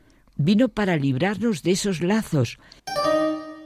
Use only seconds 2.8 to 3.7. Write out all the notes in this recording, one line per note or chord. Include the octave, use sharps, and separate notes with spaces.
G5
D5
D#4